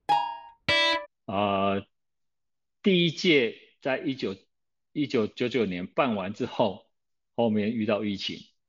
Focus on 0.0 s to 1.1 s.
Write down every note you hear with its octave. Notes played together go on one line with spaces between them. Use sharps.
G#5 A#5
E4 D5